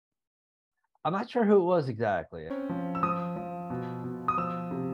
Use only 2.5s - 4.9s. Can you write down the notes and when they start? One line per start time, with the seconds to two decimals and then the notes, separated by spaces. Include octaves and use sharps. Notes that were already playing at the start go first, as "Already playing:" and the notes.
Already playing: C4 C#4
2.69 F3
2.95 E6
3.03 F3 D#6
3.36 F3
3.70 B2
4.04 B2
4.28 D#6
4.38 F3 E6
4.71 C3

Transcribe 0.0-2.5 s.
I'm not sure who it was exactly.